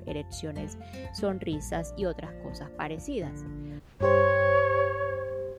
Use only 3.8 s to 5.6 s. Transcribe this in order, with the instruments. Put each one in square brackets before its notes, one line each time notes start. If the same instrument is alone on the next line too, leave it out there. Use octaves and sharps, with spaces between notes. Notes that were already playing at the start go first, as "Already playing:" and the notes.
[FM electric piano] G2 G4 C5 [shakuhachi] C#5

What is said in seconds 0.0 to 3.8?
erecciones, sonrisas y otras cosas parecidas.